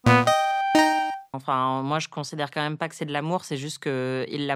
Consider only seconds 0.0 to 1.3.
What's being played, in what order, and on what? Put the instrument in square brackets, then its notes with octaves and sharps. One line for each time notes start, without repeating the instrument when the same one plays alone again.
[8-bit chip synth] A#2 [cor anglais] B3
[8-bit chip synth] D#5 [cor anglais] G5
[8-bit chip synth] D#4 A#5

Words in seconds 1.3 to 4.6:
Enfin, moi je considère quand même pas que c'est de l'amour, c'est juste qu'il l'a